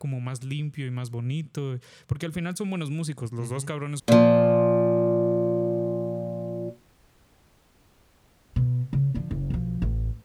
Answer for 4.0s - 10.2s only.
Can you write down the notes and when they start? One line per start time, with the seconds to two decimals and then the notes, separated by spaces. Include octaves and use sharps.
4.08 A#2 F3
8.56 B2
8.93 C#3
9.15 D3 F3
9.31 F#1
9.50 B1 F3
9.82 A1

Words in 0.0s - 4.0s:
como más limpio y más bonito, porque al final son buenos músicos, los dos cabrones